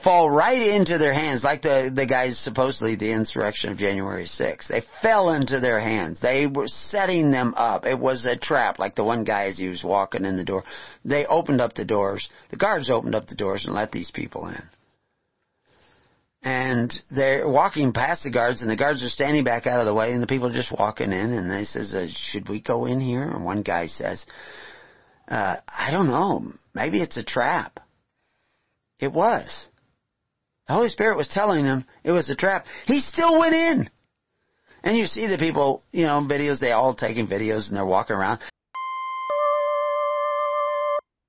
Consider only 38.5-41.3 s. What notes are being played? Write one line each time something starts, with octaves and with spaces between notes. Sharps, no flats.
C6
D5